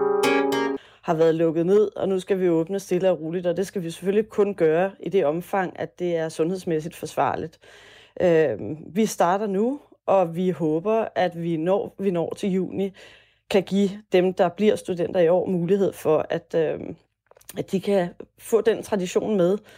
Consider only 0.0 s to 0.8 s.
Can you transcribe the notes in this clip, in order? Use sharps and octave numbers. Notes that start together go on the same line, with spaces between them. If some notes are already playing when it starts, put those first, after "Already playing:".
Already playing: C#3 G3
A#3 C#4
A#3